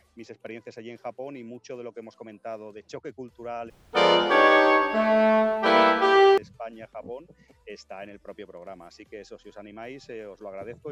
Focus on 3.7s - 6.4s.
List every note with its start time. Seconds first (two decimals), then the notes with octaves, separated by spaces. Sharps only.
3.94 F3 G#3 B3 A4 A#4 D5
4.29 D4 D#4 G4 B4 C#5
4.94 A3
5.63 G3 A#3 E4 G4 A4 B4
6.02 G4